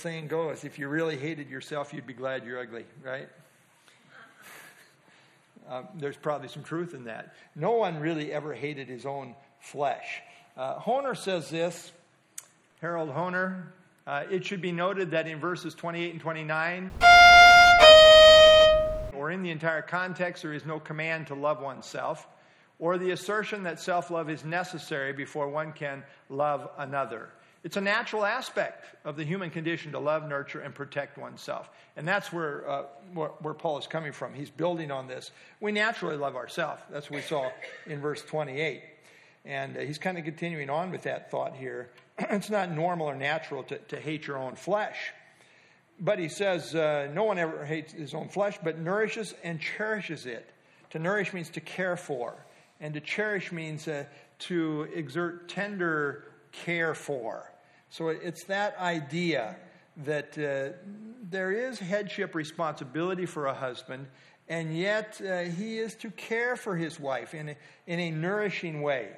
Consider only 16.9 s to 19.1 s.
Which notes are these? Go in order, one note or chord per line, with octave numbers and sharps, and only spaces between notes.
F5
D#5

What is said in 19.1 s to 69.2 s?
or in the entire context, there is no command to love oneself, or the assertion that self love is necessary before one can love another. It's a natural aspect of the human condition to love, nurture, and protect oneself. And that's where, uh, where, where, Paul is coming from. He's building on this. We naturally love ourselves. That's what we saw in verse 28. And uh, he's kind of continuing on with that thought here. it's not normal or natural to, to hate your own flesh. But he says, uh, no one ever hates his own flesh, but nourishes and cherishes it. To nourish means to care for, and to cherish means uh, to exert tender care for. So it's that idea that uh, there is headship responsibility for a husband, and yet uh, he is to care for his wife in a, in a nourishing way,